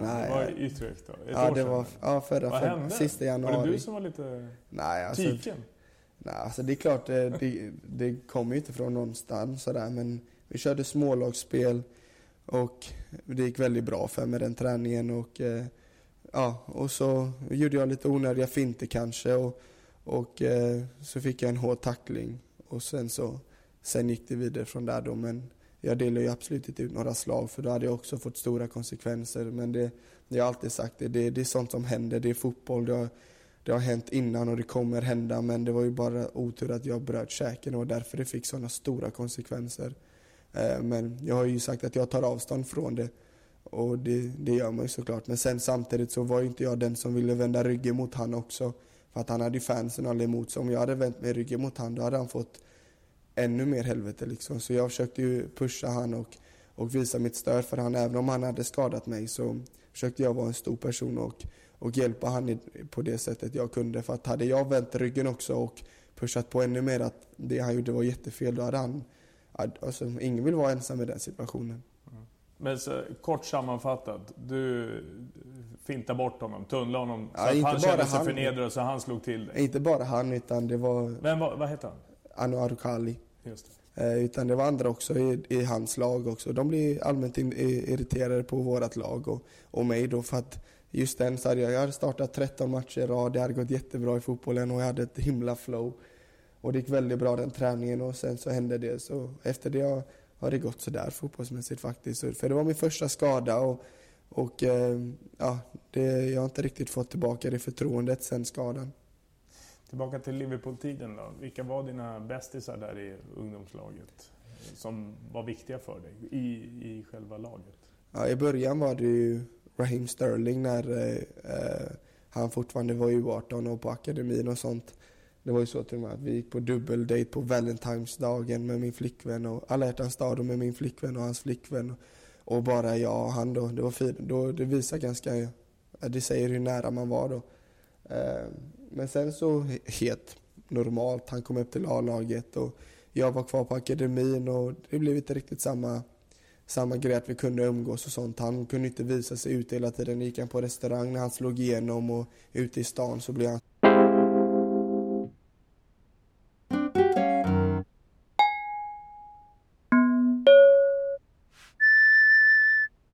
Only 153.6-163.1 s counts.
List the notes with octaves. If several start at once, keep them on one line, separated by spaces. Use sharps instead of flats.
G#3 C4 E4 G4 C5 F5
C4 D4
F#4 G4
G3 C#4 C#5 F5
F#2 D#3
G#5
B3
C#5
A6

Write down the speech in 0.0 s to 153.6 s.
Nej, det var i Utrecht då? Ett ja, år det sedan? var ja, förra, Vad hände? sista januari. Var det du som var lite nej, alltså, tyken? Nej, alltså det är klart, det, det, det kommer ju inte från någonstans sådär men vi körde smålagsspel och det gick väldigt bra för mig den träningen och eh, ja, och så gjorde jag lite onödiga finter kanske och, och eh, så fick jag en hård tackling och sen så sen gick det vidare från där då men jag delar ju absolut inte ut några slag för då hade jag också fått stora konsekvenser men det, det har alltid sagt, det, det, det är sånt som händer, det är fotboll, det har, det har hänt innan och det kommer hända men det var ju bara otur att jag bröt käken och därför det fick sådana stora konsekvenser. Eh, men jag har ju sagt att jag tar avstånd från det. Och det, det gör man ju såklart. Men sen samtidigt så var ju inte jag den som ville vända ryggen mot han också. För att han hade ju fansen alla emot. sig. om jag hade vänt mig ryggen mot han då hade han fått ännu mer helvete liksom. Så jag försökte ju pusha han och, och visa mitt stöd för han. Även om han hade skadat mig så försökte jag vara en stor person och, och hjälpa han på det sättet jag kunde. För att hade jag vänt ryggen också och pushat på ännu mer att det han gjorde var jättefel, då hade han Alltså, ingen vill vara ensam i den situationen. Men så, kort sammanfattat, du fintade bort honom, tunnlade honom så ja, att han kände sig förnedrad så han slog till dig? Inte bara han utan det var... Vem var, vad hette han? Anu Arukali. Just det. Eh, utan det var andra också i, i, hans lag också. De blev allmänt in, irriterade på vårt lag och, och mig då för att just den så hade jag, jag hade startat 13 matcher i rad, det hade gått jättebra i fotbollen och jag hade ett himla flow. Och det gick väldigt bra den träningen och sen så hände det. Så efter det har, det gått sådär fotbollsmässigt faktiskt. För det var min första skada och, och eh, ja, det, jag har inte riktigt fått tillbaka det förtroendet sen skadan. Tillbaka till Liverpool-tiden då. Vilka var dina bästisar där i ungdomslaget? Som var viktiga för dig i, i själva laget? Ja, I början var det ju Raheem Sterling när eh, han fortfarande var i U18 och på akademin och sånt. Det var ju så till och med att vi gick på dubbeldate på Valentinesdagen med min flickvän och alla hjärtans dag med min flickvän och hans flickvän. Och bara jag och han då. Det var fint. Då, det visar ganska, det säger hur nära man var då. Eh, men sen så helt normalt. Han kom upp till A-laget och jag var kvar på akademin och det blev inte riktigt samma, samma grej att vi kunde umgås och sånt. Han kunde inte visa sig ute hela tiden. Gick han på restaurang när han slog igenom och ute i stan så blev han